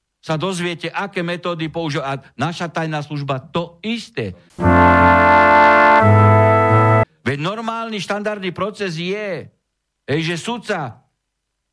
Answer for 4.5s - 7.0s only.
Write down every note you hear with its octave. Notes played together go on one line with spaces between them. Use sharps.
F2 A3 D4 F4
G#2 B3 E4 A4 E5
A2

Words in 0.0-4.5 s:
sa dozviete, aké metódy používa. A naša tajná služba to isté.